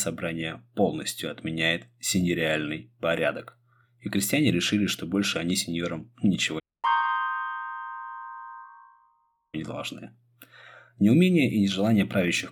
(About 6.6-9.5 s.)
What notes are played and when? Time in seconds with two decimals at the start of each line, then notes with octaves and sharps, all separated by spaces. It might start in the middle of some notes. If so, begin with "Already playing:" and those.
6.84 A#5 C6 C#6 D#6 G6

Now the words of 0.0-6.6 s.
собрание полностью отменяет синереальный порядок. И крестьяне решили, что больше они сеньорам ничего